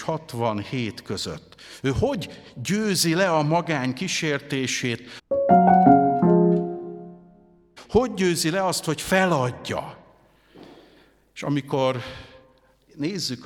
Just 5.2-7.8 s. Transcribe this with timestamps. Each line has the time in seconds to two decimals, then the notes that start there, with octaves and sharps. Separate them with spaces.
5.31 C#5
5.49 F#3 F5
5.67 F#5
5.86 C#3 F5
6.22 F3 G#3